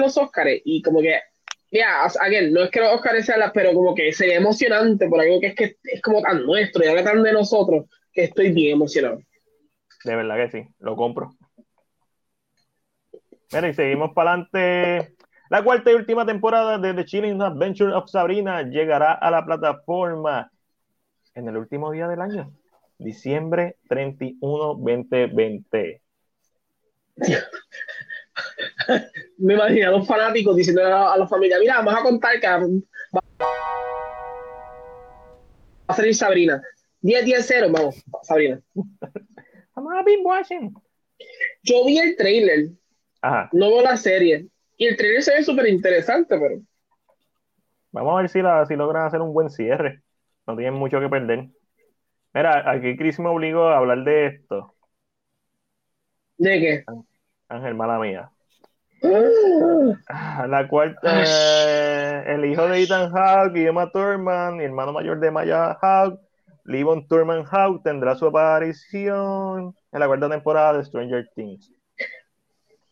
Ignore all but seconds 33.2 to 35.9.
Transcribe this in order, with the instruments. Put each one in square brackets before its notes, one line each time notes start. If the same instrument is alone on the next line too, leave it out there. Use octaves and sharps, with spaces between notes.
[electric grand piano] B4 D#5 F#5 G5 A#5 C#6